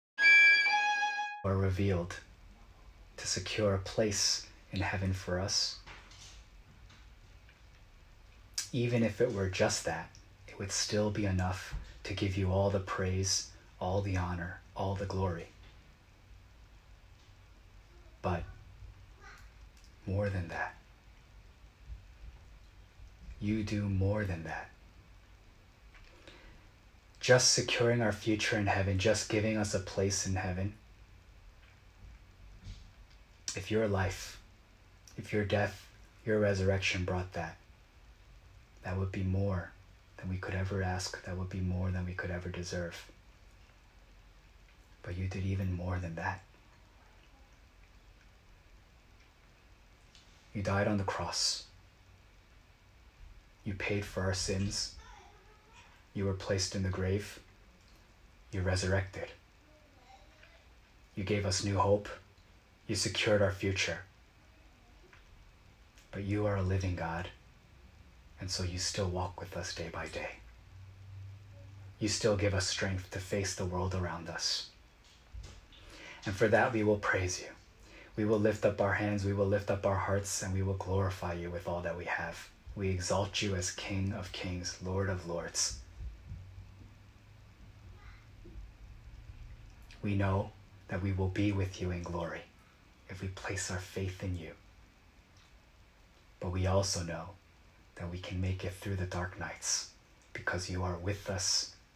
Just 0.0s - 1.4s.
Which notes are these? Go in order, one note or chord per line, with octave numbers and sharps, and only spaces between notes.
G#6 D7
G#5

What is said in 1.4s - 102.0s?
are revealed to secure a place in heaven for us. Even if it were just that, it would still be enough to give you all the praise, all the honor, all the glory. But more than that, you do more than that. Just securing our future in heaven, just giving us a place in heaven, if your life, if your death, your resurrection brought that, that would be more than we could ever ask, that would be more than we could ever deserve. But you did even more than that. You died on the cross. You paid for our sins. You were placed in the grave. You resurrected. You gave us new hope. You secured our future. But you are a living God, and so you still walk with us day by day. You still give us strength to face the world around us. And for that, we will praise you. We will lift up our hands, we will lift up our hearts, and we will glorify you with all that we have. We exalt you as King of kings, Lord of lords. We know that we will be with you in glory if we place our faith in you. But we also know that we can make it through the dark nights because you are with us